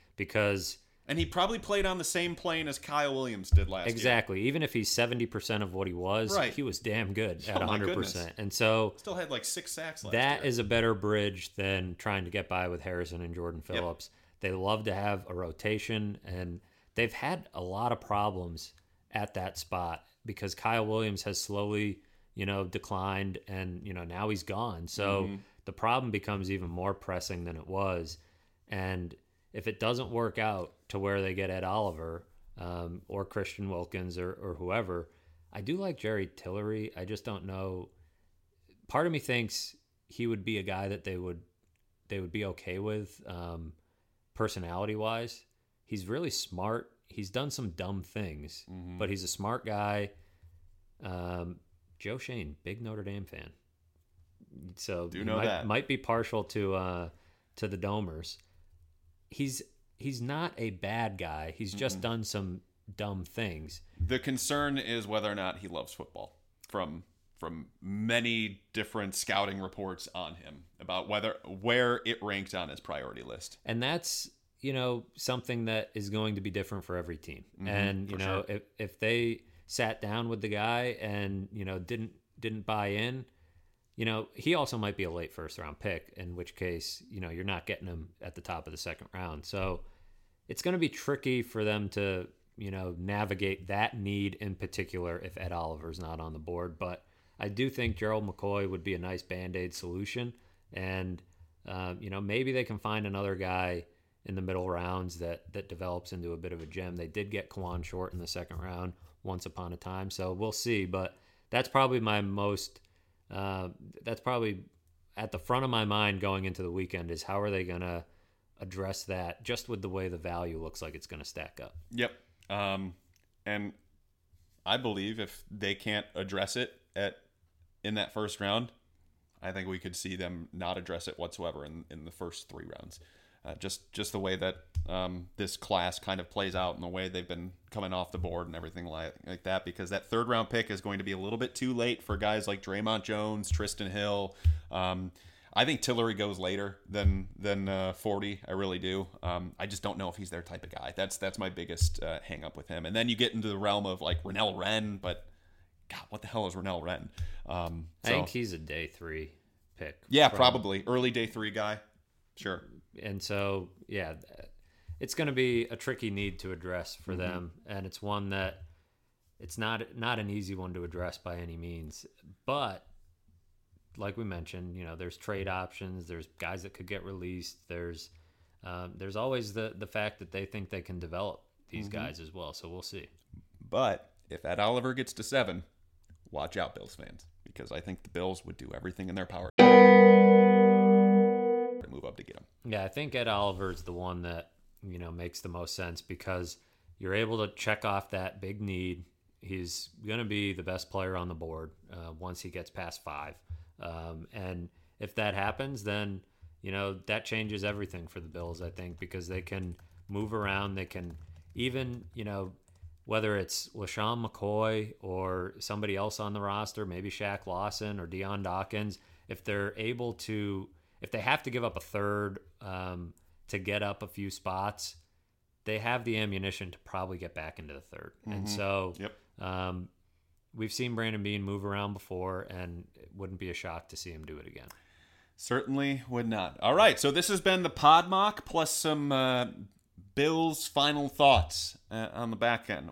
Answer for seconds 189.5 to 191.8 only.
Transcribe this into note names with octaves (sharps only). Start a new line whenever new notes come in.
G3 B3 A#4 G5